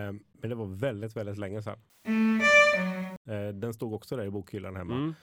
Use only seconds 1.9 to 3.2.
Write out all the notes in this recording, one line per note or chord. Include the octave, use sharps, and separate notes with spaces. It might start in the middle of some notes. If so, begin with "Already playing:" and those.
A3
D5
F#3